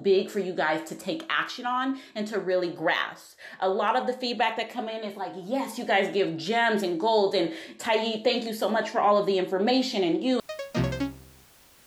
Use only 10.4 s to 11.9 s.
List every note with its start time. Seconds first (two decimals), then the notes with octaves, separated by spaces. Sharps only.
10.49 D#5
10.59 C#5
10.74 C2 C3 F3 A#3 D#5
10.84 C#5
10.92 C5
11.00 C#4